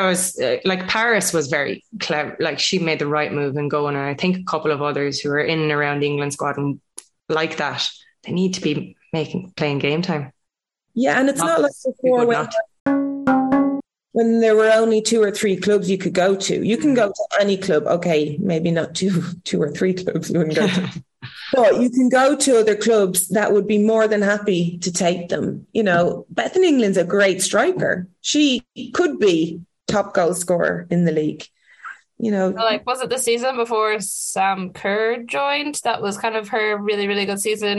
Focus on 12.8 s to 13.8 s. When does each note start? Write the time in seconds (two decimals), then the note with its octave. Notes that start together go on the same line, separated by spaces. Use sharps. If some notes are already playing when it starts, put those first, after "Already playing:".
12.86 C#4
13.27 C4
13.52 C#4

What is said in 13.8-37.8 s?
when there were only two or three clubs you could go to. You can go to any club. Okay, maybe not two, two or three clubs you wouldn't go to. but you can go to other clubs that would be more than happy to take them. You know, Bethany England's a great striker. She could be top goal scorer in the league you know like was it the season before sam kerr joined that was kind of her really really good season